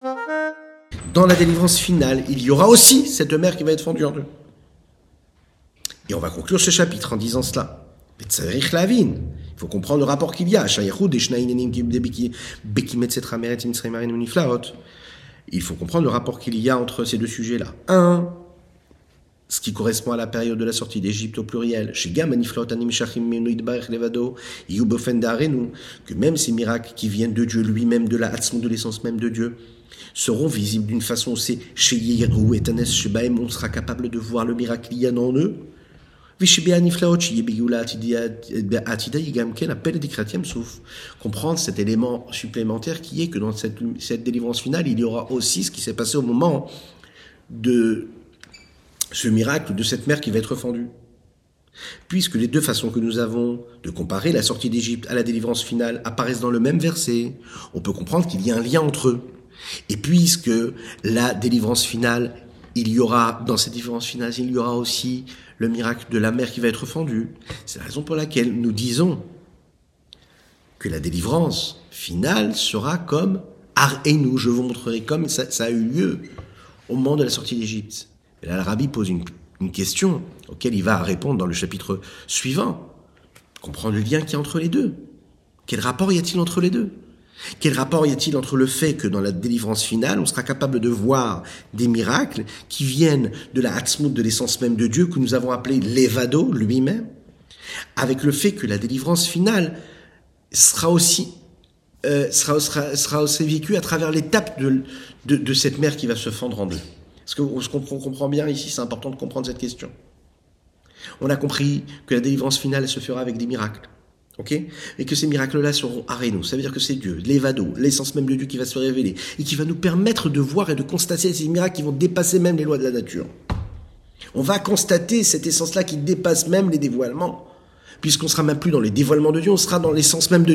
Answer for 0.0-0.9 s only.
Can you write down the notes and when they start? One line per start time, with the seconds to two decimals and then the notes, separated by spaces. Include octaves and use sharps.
0.04 C4
0.16 A#4
0.27 D#4